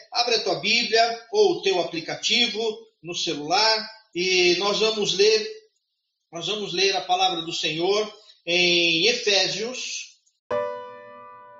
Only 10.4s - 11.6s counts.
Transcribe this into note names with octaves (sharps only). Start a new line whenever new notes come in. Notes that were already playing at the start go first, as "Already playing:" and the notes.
B4 D5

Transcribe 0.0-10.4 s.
Abre a tua Bíblia ou o teu aplicativo no celular e nós vamos ler, nós vamos ler a palavra do Senhor em Efésios,